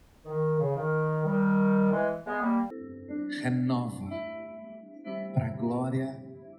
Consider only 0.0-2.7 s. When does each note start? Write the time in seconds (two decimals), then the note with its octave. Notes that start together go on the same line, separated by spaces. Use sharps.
0.25 D#3
0.58 C#3
0.75 D#3
1.24 D#3 G3
1.90 E3 G#3
2.24 G#3 B3
2.40 G3 A#3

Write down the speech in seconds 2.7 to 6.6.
renova para a glória